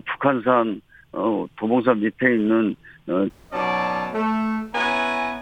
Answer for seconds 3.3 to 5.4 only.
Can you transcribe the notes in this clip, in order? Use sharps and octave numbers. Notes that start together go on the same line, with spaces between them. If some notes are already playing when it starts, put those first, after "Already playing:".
B2 F#3 C#4 D#4 D5 A5
A3
B3 C#4 E4 G#5 A#5